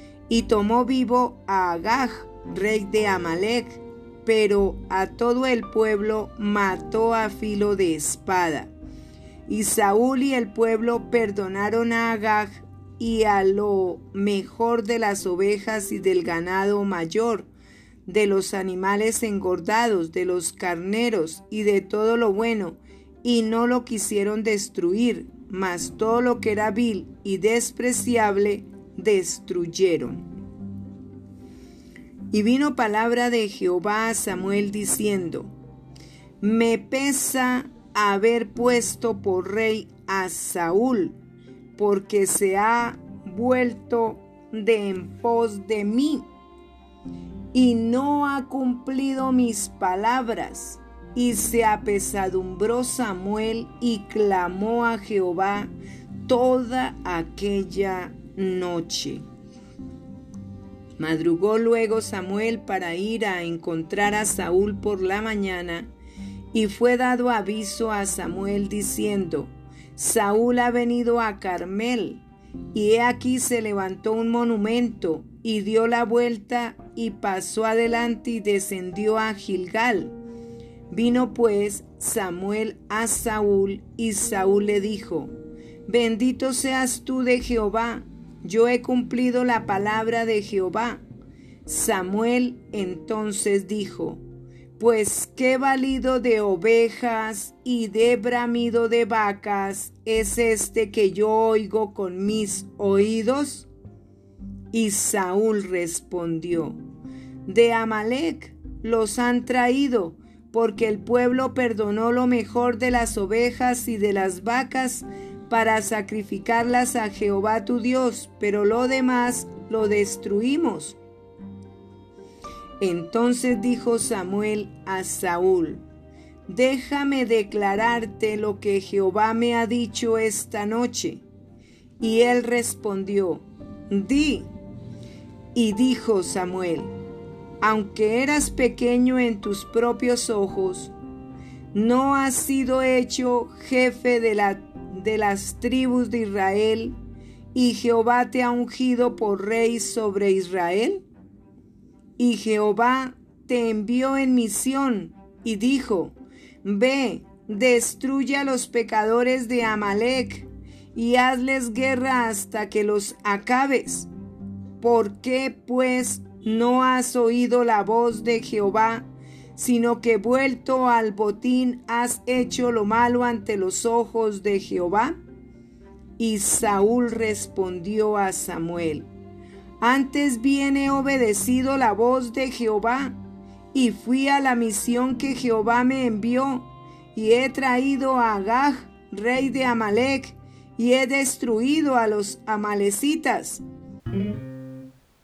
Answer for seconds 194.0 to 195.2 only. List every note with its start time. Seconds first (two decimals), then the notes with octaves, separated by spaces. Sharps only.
194.06 A#2
194.13 G3
194.20 G#3
194.27 A2
194.33 C3